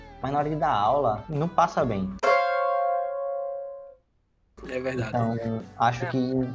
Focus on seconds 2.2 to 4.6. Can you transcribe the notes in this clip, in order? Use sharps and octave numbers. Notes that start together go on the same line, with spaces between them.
C5 C#5 F5